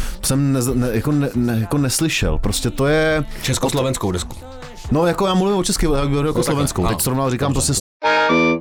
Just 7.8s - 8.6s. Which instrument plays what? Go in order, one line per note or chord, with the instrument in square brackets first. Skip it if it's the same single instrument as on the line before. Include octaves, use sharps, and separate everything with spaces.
[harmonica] D#4 A#4 G#5
[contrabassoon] E2 [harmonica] D6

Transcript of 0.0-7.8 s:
jsem ne, ne, jako, ne, ne, jako neslyšel, prostě to je, Československou desku. No jako já mluvím o české, jako, jako takhle, slovenskou, ano. teď srovnal, říkám, Dobře, prostě dobře.